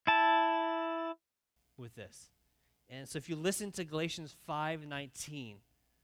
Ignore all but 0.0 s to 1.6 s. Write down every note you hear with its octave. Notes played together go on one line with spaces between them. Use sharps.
E4 A5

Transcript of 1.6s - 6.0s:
with this. And so if you listen to Galatians 5:19,